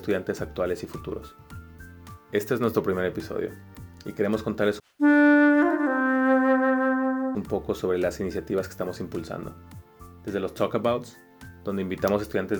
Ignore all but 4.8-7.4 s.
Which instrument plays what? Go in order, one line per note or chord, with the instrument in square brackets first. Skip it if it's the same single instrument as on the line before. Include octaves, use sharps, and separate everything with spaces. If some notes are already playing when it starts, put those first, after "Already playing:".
[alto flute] D4
F4
D#4
D4
C4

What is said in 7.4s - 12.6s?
un poco sobre las iniciativas que estamos impulsando. Desde los talkabouts, donde invitamos estudiantes